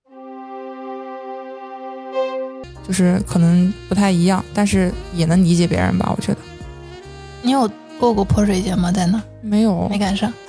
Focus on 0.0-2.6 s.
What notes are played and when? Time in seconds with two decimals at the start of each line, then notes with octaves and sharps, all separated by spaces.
0.10 C4 G4
2.15 C5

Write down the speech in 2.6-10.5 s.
就是可能不太一样，但是也能理解别人吧，我觉得。你有过过泼水节吗？在那没有，没赶上。